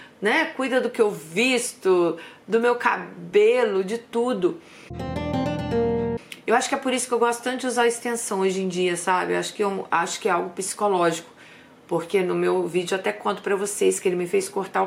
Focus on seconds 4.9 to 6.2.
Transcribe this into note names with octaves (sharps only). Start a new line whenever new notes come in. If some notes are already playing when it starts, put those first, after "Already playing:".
Already playing: E1 F4
C4
E1
D4
E2 C4
D4
E1 D4
A#3
F#3